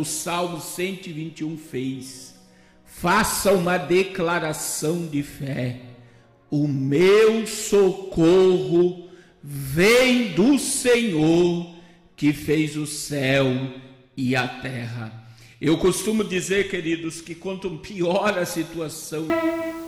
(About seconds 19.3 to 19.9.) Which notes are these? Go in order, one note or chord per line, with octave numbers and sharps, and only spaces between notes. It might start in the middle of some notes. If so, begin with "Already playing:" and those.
Already playing: E4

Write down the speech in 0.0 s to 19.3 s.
Salmo 121 fez. Faça uma declaração de fé. O meu socorro vem do Senhor que fez o céu e a terra. Eu costumo dizer, queridos, que quanto pior a situação